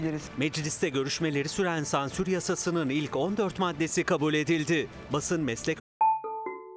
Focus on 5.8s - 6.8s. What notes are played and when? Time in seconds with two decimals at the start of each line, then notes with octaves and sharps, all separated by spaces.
6.01 A5
6.24 A4
6.46 F#4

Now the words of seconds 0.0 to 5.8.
biliriz. Mecliste görüşmeleri süren sansür yasasının ilk 14 maddesi kabul edildi. Basın meslek